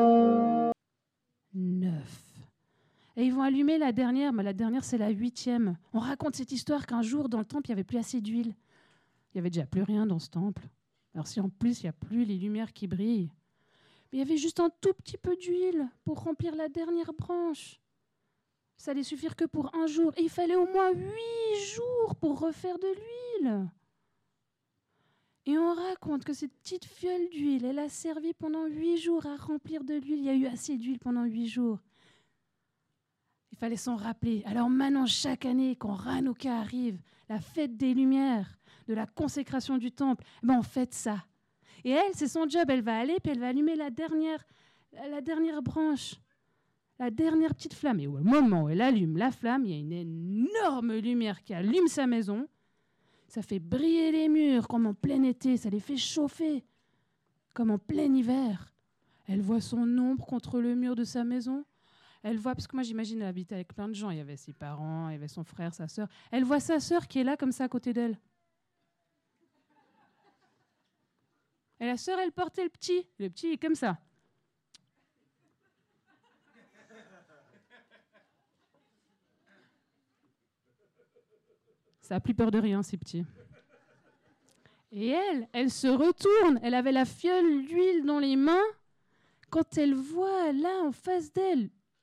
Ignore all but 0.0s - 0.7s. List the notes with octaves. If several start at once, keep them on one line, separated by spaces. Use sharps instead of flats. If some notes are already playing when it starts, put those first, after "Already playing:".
Already playing: A#3
G#2
D#3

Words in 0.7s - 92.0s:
neuf. Et ils vont allumer la dernière, mais la dernière c'est la huitième. On raconte cette histoire qu'un jour dans le temple il n'y avait plus assez d'huile. Il n'y avait déjà plus rien dans ce temple. Alors si en plus il n'y a plus les lumières qui brillent, il y avait juste un tout petit peu d'huile pour remplir la dernière branche. Ça allait suffire que pour un jour. Il fallait au moins huit jours pour refaire de l'huile. Et on raconte que cette petite fiole d'huile, elle a servi pendant huit jours à remplir de l'huile. Il y a eu assez d'huile pendant huit jours. Fallait s'en rappeler. Alors maintenant, chaque année, quand Hanouka arrive, la fête des Lumières, de la consécration du temple, eh ben on fête ça. Et elle, c'est son job. Elle va aller, puis elle va allumer la dernière, la dernière branche, la dernière petite flamme. Et au moment où elle allume la flamme, il y a une énorme lumière qui allume sa maison. Ça fait briller les murs comme en plein été, ça les fait chauffer comme en plein hiver. Elle voit son ombre contre le mur de sa maison elle voit, parce que moi j'imagine elle habitait avec plein de gens, il y avait ses parents, il y avait son frère, sa sœur. Elle voit sa sœur qui est là comme ça à côté d'elle. Et la sœur, elle portait le petit. Le petit est comme ça. Ça a plus peur de rien, ces petits. Et elle, elle se retourne. Elle avait la fiole d'huile dans les mains. Quand elle voit là en face d'elle